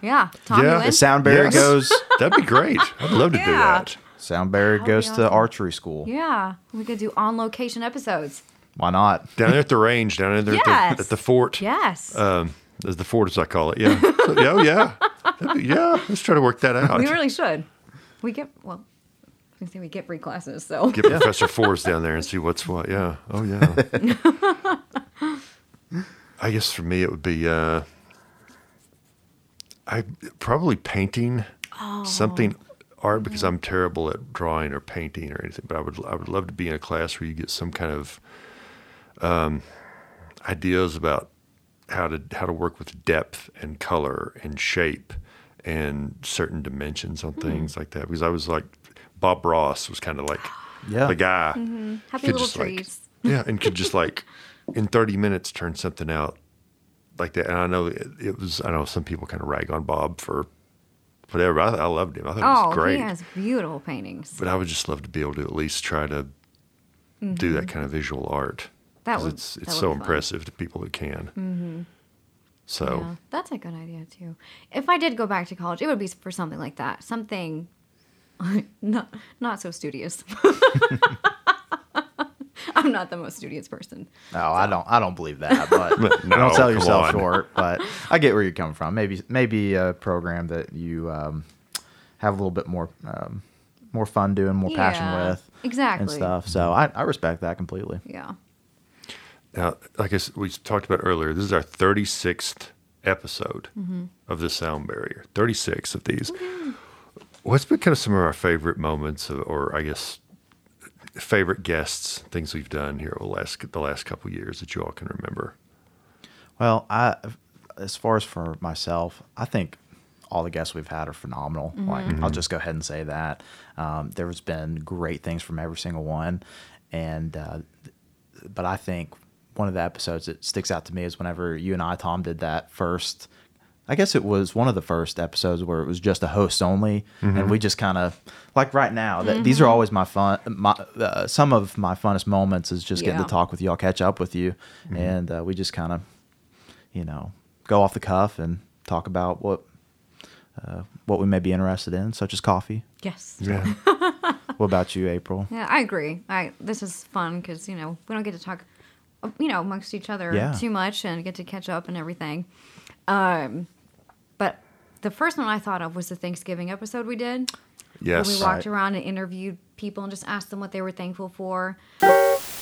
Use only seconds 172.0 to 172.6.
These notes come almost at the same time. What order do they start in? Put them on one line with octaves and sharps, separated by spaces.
G4 A#4 C#5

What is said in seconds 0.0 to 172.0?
Yeah. Tom, Yeah. The in? Sound Bearier Yes. goes. That'd be great. I'd love to do that. Sound Bearier That would goes be to archery school. Yeah. We could do on location episodes. Why not? Down there at the range, down there at, Yes. the, at the fort. Yes. Um, as the fort, as I call it. Yeah. Yeah, oh, yeah. Yeah. Let's try to work that out. we really should. We get, well, I was going to say we get free classes. So Get Professor Forbes down there and see what's what. Yeah. Oh yeah. I guess for me it would be uh I probably painting something art because I'm terrible at drawing or painting or anything. But I would I would love to be in a class where you get some kind of um, ideas about how to how to work with depth and color and shape and certain dimensions on hmm. things like that. Because I was like Bob Ross was kind of like Yeah. the guy. Mm-hmm. happy could little just, like- yeah, and could just like in 30 minutes turn something out like that. And I know it, it was, I know some people kind of rag on Bob for whatever. I, I loved him. I thought it Oh, was great. he has beautiful paintings. But I would just love to be able to at least try to do that mm-hmm. kind of visual art. Mm-hmm. Would- it's it's so be fun. impressive to people who can. Mm-hmm. So Yeah, that's a good idea too. If I did go back to college, it would be for something like that. Something not not so studious. I'm not the most studious person. No, I don't. I don't believe that. But No, don't sell yourself on. short. But I get where you're coming from. Maybe maybe a program that you um, have a little bit more um, more fun doing, more passion with, exactly. and stuff. So I, I respect that completely. Yeah. Now, like I s- we talked about earlier, this is our 36th episode of the Sound Bearier. 36 of these. What's been kind of some of our favorite moments, of, or I guess favorite guests, things we've done here over the last the last couple of years that you all can remember? Well, I, as far as for myself, I think all the guests we've had are phenomenal. Like, I'll just go ahead and say that. Um, there's been great things from every single one, and uh, but I think one of the episodes that sticks out to me is whenever you and I, Tom, did that first. I guess it was one of the first episodes where it was just a host only, and we just kind of like right now. That these are always my fun. My uh, some of my funnest moments is just getting to talk with y'all, catch up with you, and uh, we just kind of you know, go off the cuff and talk about what uh, what we may be interested in, such as coffee. Yes. Yeah. What about you, April? Yeah, I agree. I this is fun because you know we don't get to talk, you know, amongst each other Yeah. too much and get to catch up and everything. Um, but the first one I thought of was the Thanksgiving episode we did. yes. We walked Right. around and interviewed people and just asked them what they were thankful for,